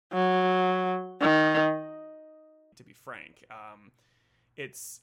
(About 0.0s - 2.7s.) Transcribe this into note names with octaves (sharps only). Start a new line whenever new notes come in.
F#3
D#3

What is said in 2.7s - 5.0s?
to be frank. Um, it's